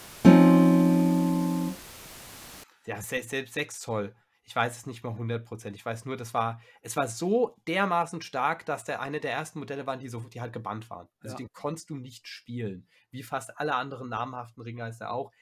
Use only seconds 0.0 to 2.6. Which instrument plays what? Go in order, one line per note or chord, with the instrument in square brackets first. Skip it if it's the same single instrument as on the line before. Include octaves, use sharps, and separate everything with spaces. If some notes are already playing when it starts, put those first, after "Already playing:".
[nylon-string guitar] F3 C4 C#4 D#4